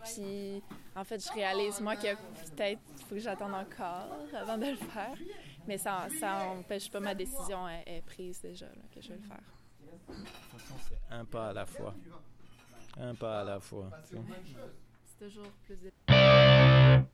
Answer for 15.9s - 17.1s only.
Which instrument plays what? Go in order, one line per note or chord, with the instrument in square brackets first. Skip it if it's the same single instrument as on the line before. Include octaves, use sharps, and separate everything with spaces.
[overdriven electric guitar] C2 D5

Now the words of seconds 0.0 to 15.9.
Puis, en fait, je réalise, moi, que peut-être il faut que j'attende encore avant de le faire. Mais ça ça empêche pas ma décision est, est prise déjà, là, que je vais le faire. De toute façon, c'est un pas à la fois. Un pas à la fois, tu sais. C'est toujours plus de